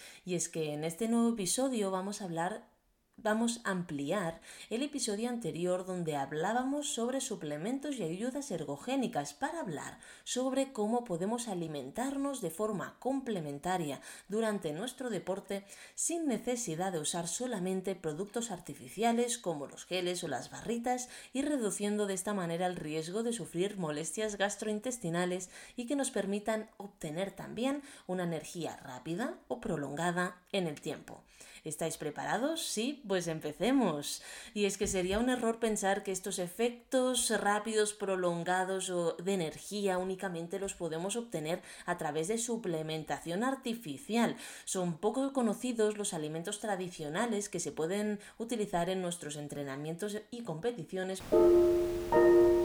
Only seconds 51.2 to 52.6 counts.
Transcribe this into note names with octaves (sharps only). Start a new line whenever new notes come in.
F4 A4 D#5
F4 A#4 D#5 A#5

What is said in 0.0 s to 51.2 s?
Y es que en este nuevo episodio vamos a hablar vamos a ampliar el episodio anterior donde hablábamos sobre suplementos y ayudas ergogénicas para hablar sobre cómo podemos alimentarnos de forma complementaria durante nuestro deporte sin necesidad de usar solamente productos artificiales como los geles o las barritas y reduciendo de esta manera el riesgo de sufrir molestias gastrointestinales y que nos permitan obtener también una energía rápida o prolongada en el tiempo. ¿Estáis preparados? Sí, pues empecemos. Y es que sería un error pensar que estos efectos rápidos, prolongados o de energía únicamente los podemos obtener a través de suplementación artificial. Son poco conocidos los alimentos tradicionales que se pueden utilizar en nuestros entrenamientos y competiciones,